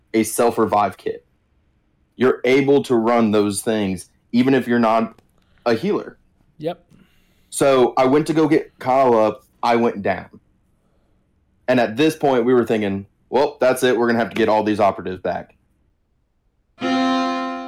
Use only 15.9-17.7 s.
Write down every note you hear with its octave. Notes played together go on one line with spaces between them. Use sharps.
C4 F4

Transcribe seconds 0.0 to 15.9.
a self revive kit. You're able to run those things even if you're not a healer. Yep. So I went to go get Kyle up. I went down. And at this point, we were thinking, well, that's it. We're going to have to get all these operatives back.